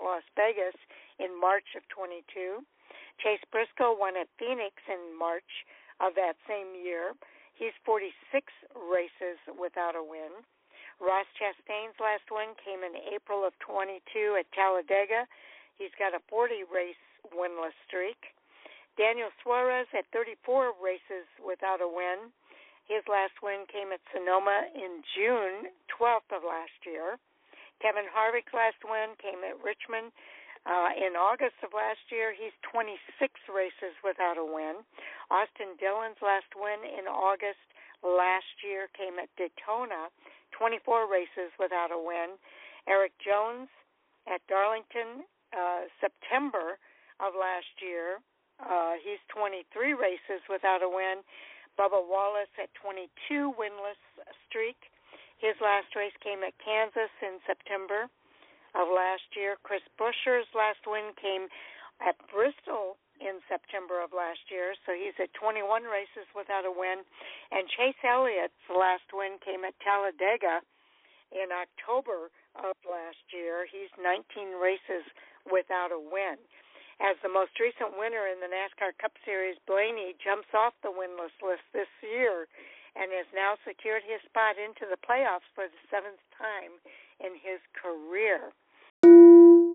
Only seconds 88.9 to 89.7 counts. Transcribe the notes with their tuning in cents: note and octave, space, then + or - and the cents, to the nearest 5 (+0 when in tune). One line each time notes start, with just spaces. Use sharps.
F4 -35